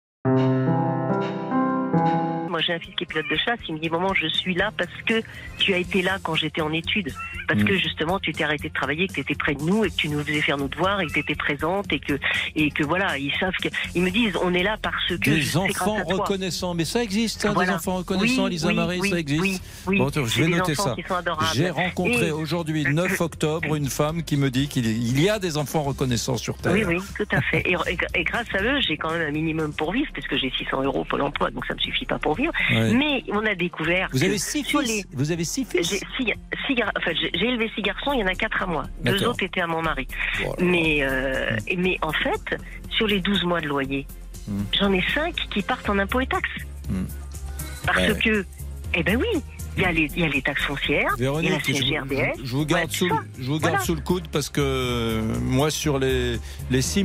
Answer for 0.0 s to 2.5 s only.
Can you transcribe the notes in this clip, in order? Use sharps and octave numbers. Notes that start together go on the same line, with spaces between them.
C3
E3
G3
C4
E3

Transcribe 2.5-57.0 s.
Moi, j'ai un fils qui est pilote de chasse. Il me dit, maman, je suis là parce que tu as été là quand j'étais en études. Parce Mm. que justement, tu t'es arrêté de travailler, que tu étais près de nous et que tu nous faisais faire nos devoirs et que tu étais présente et que, et que voilà, ils savent que, ils me disent, on est là parce que. Des enfants reconnaissants, mais ça existe, hein, Voilà. des enfants reconnaissants, Oui, Lisa oui, Marie, oui, ça existe. Bon, je vais noter ça. J'ai rencontré aujourd'hui, le 9 octobre, une femme qui me dit qu'il il y a des enfants reconnaissants sur Terre. Oui, oui, tout à fait. Et, grâce à eux, j'ai quand même un minimum pour vivre, puisque j'ai 600 euros pour l'emploi, donc ça ne me suffit pas pour vivre. Mais on a découvert. Vous que avez six fils Vous avez six fils J'ai six, enfin, élevé six garçons, il y en a quatre à moi. Deux autres étaient à mon mari. Mais, euh, mais en fait, sur les 12 mois de loyer, Hmm. j'en ai cinq qui partent en impôts et taxes. Parce Ouais. que, eh ben oui, il y, a les- il y a les taxes foncières, il y a la Véronique, je, CGRDS. je vous garde, Ouais, sous, je vous garde Voilà. sous le coude parce que euh, moi, sur les, les six